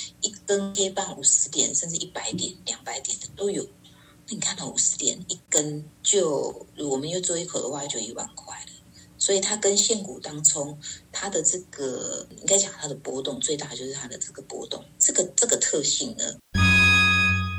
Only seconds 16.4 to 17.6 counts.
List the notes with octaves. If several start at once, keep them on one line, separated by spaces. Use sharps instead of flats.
F#2 D#6 G#6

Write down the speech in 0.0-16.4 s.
一根 K 棒五十点，甚至一百点、两百点的都有。那你看到五十点一根，就我们又做一口的话，就一万块了。所以它跟现股当中，它的这个应该讲它的波动最大就是它的这个波动，这个这个特性呢，